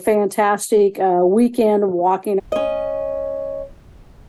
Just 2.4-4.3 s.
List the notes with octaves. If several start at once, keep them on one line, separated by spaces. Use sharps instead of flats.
C#4 D#5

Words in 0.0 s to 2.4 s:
fantastic uh, weekend walking